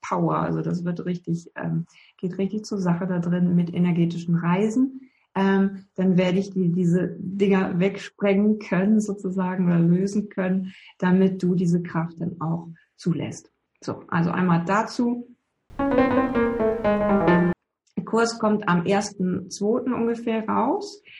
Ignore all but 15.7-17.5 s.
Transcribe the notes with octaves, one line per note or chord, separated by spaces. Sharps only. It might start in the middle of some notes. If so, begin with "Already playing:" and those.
C#4
B3
C4
B3
C4
A#3
A3
G#3
G#3
G3
E3
F3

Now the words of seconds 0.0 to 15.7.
Power, also das wird richtig, ähm, geht richtig zur Sache da drin mit energetischen Reisen, ähm, dann werde ich dir diese Dinger wegsprengen können sozusagen oder lösen können, damit du diese Kraft dann auch zulässt. So, also einmal dazu.